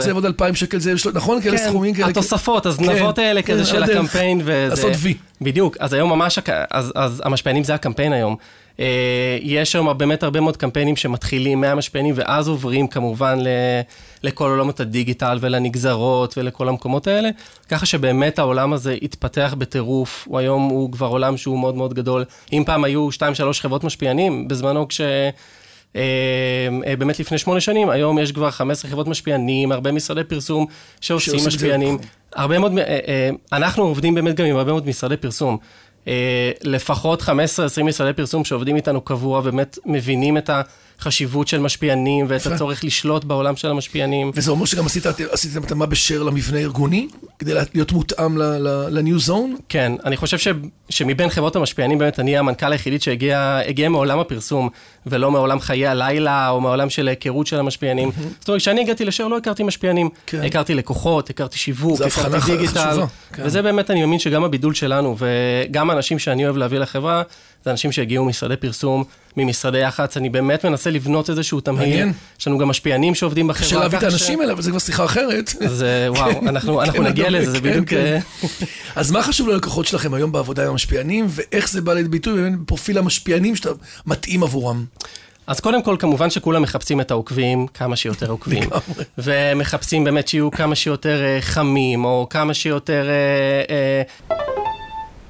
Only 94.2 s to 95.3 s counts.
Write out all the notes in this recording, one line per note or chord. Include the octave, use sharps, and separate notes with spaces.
E5
D5
C5
G#4
A5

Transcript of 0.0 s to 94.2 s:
זה עוד אלפיים שקל, זה, נכון? כאלה סכומים כאלה. התוספות, כן, הזנבות האלה כן, כזה של. הקמפיין. לעשות וי. בדיוק, אז היום ממש, אז, אז המשפיענים זה הקמפיין היום. אה, יש שם באמת הרבה מאוד קמפיינים שמתחילים מהמשפיענים ואז עוברים כמובן ל, לכל עולמות הדיגיטל ולנגזרות ולכל המקומות האלה, ככה שבאמת העולם הזה התפתח בטירוף, הוא היום הוא כבר עולם שהוא מאוד מאוד גדול. אם פעם היו 2-3 חברות משפיענים, בזמנו כש... אה, אה, באמת לפני שמונה שנים, היום יש כבר 15 חברות משפיענים, הרבה משרדי פרסום שעושים משפיענים. נכון. הרבה מאוד, אה, אנחנו עובדים באמת גם עם הרבה מאוד משרדי פרסום. לפחות 15-20 משרדי פרסום שעובדים איתנו קבוע, באמת מבינים את החשיבות של משפיענים ואת. הצורך לשלוט בעולם של המשפיענים. וזה אומר שגם עשית, עשיתם התאמה בשאר למבנה הארגוני, כדי להיות מותאם ל-new zone? כן, אני חושב ש, שמבין חברות המשפיענים באמת אני המנכ"ל היחידי שהגיע הגיע מעולם הפרסום ולא מעולם חיי הלילה או מעולם של היכרות של המשפיענים. זאת אומרת, כשאני הגעתי לשאר לא הכרתי משפיענים, כן. הכרתי לקוחות, הכרתי שיווק, הכרתי דיגיטל, חשובה, כן. וזה באמת אני מאמין שגם הבידול שלנו וגם האנשים שאני אוהב להביא לחברה, זה אנשים שהגיעו ממשרדי פרסום, ממשרדי יח"צ, אני באמת מנסה לבנות איזשהו תמהיל, מעניין. יש לנו גם משפיענים שעובדים בחברה. קשה להביא את האנשים האלה, אבל זה כבר שיחה אחרת. אז וואו, אנחנו אנחנו כן, נגיע לזה, זה כן, בדיוק... כן. אה, אז מה חשוב ללקוחות שלכם היום בעבודה עם המשפיענים, ואיך זה בא לידי ביטוי בפרופיל המשפיענים שאתה מתאים עבורם? אז קודם כל, כמובן שכולם מחפשים את העוקבים, כמה שיותר עוקבים. ומחפשים באמת שיהיו כמה שיותר אה, חמים, או כמה שיותר אה, אה,